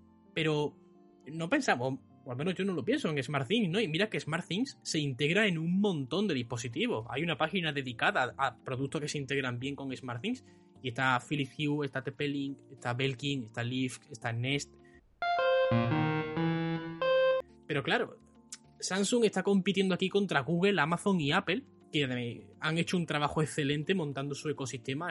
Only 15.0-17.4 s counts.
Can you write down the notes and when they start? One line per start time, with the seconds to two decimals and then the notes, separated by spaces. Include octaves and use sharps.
15.22 F5
15.39 C5
15.71 A#2
15.91 D#3
16.37 E3
17.02 C5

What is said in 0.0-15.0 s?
Pero no pensamos, o al menos yo no lo pienso, en SmartThings, ¿no? Y mira que SmartThings se integra en un montón de dispositivos. Hay una página dedicada a productos que se integran bien con SmartThings y está Philips Hue, está TP-Link, está Belkin, está Leaf, está Nest.